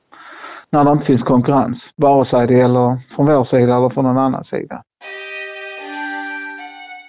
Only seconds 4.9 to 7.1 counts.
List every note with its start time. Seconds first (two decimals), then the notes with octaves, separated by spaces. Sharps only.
5.01 G4 D#5
5.81 D4 G4 G5
6.58 F#5